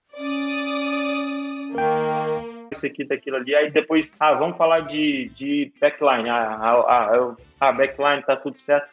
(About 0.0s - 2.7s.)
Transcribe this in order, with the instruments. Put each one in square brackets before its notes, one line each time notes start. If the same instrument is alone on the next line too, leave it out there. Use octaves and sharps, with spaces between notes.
[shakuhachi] C#4 [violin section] D5 D#6
[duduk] D#3 [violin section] A#3 [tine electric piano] A#4 G5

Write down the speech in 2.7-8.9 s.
isso aqui tá aquilo ali. Aí depois, ah, vamos falar de, de backline. Ah, ah, ah eu ah, backline tá tudo certo.